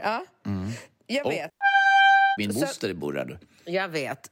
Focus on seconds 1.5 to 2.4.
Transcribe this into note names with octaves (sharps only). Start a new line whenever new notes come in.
G5